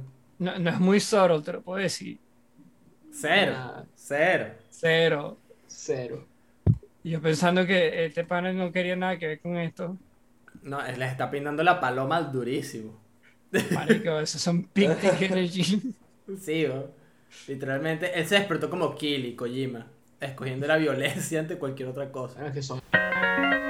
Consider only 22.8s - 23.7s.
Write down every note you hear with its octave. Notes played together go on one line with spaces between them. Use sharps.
F#3 C5 D#5
F#3 C5
A#4 C#5
C#4
F5
C5 D#5